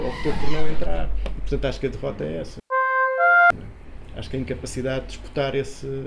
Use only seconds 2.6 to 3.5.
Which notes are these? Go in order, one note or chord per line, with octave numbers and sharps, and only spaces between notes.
C5
F5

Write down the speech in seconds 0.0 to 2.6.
Optou por não entrar. E, portanto, acho que a derrota é essa.